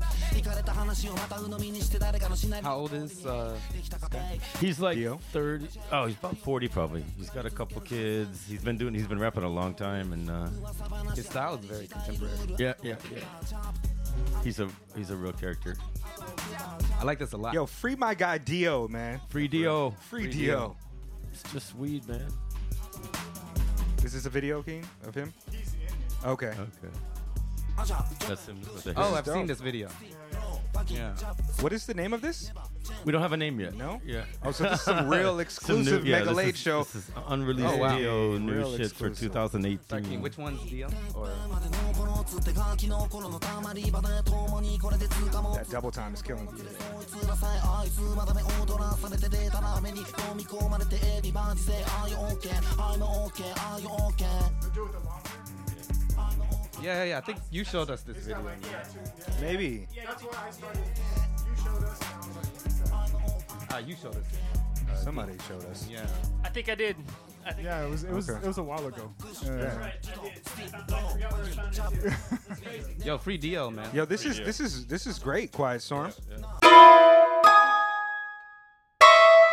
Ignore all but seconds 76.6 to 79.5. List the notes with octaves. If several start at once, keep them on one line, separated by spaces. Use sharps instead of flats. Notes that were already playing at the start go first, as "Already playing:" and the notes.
E4 F4 B4 D#5
G#5 D#6
D#5 E5 C6 C#6